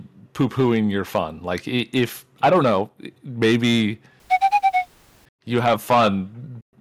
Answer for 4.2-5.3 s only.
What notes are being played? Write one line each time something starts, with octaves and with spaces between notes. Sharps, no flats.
F#5
G5
G#5
G5
F#5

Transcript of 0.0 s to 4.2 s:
poo pooing your fun. Like if I don't know, maybe